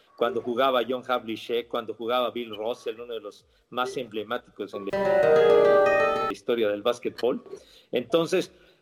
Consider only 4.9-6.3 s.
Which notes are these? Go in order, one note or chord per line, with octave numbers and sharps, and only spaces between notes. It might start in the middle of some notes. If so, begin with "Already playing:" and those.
G3
F#3
D#3
G#4
D4
G4
D#5
A4
A4